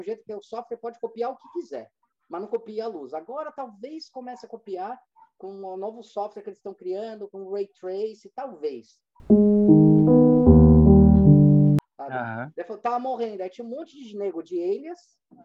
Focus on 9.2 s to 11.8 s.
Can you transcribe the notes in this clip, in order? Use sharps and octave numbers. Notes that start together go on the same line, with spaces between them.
G#3
D#3
B3
D#2
G3
D3